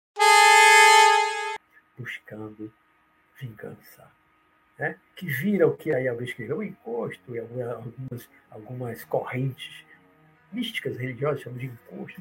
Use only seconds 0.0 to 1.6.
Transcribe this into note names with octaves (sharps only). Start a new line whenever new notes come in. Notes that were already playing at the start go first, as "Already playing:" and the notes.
G#4 A4